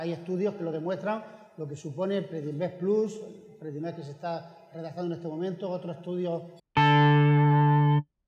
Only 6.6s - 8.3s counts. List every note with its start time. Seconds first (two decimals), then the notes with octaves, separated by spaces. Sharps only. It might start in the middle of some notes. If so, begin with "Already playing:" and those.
6.77 D3 A4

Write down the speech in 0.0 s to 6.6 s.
Hay estudios que lo demuestran, lo que supone Predinvest Plus, Predinvest que se está redactando en este momento, otros estudios